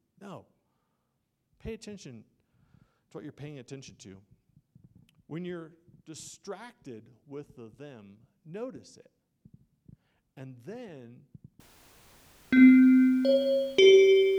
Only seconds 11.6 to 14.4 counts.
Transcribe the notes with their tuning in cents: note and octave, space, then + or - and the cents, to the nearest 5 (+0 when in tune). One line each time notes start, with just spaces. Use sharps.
C4 -25
C#5 -30
G4 -25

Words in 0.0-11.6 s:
No. Pay attention to what you're paying attention to. When you're distracted with the them, notice it. And then